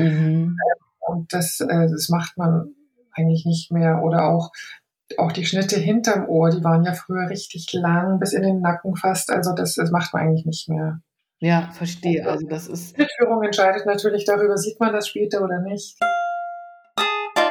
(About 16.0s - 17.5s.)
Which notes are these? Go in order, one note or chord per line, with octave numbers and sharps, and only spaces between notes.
F5
G#4 A5 D#6
D#4 F4 D5 A5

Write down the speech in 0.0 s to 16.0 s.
Ähm, und das, äh, das macht man eigentlich nicht mehr. Oder auch, auch die Schnitte hinterm Ohr, die waren ja früher richtig lang, bis in den Nacken fast. Also das, das macht man eigentlich nicht mehr. Ja, verstehe. Also das ist. Die Führung entscheidet natürlich darüber, sieht man das später oder nicht.